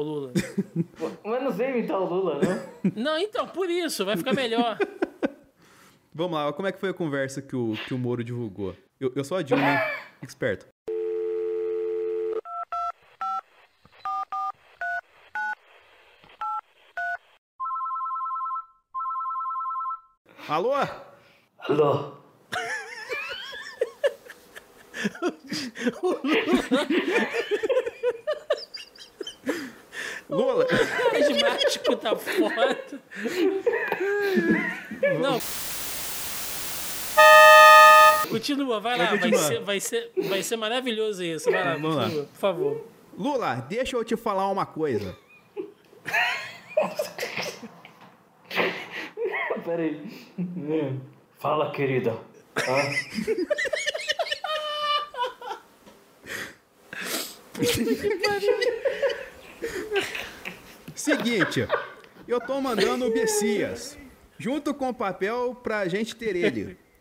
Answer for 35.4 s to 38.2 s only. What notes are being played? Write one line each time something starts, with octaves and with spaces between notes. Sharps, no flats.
D#5 A5